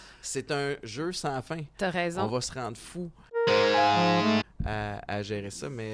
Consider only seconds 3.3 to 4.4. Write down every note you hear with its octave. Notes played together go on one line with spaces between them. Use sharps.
A#4
G#2 G#3 C5
F5 G#5
F3
A3